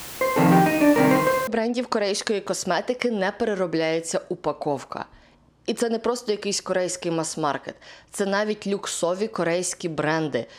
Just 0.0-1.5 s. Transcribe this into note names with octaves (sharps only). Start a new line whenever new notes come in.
C5
F2 C3 D#3 A4
G4
D#4
D4
C2 C3 D#3 A#4
C5
C5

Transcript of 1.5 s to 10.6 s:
брендів корейської косметики не переробляється упаковка. І це не просто якийсь корейський мас-маркет, це навіть люксові корейські бренди,